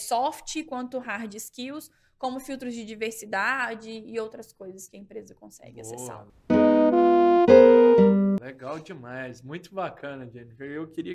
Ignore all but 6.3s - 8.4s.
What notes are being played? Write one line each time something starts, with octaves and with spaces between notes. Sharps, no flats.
G#3 B3 D#4
F4
B3 G#4 A#4 C5
G3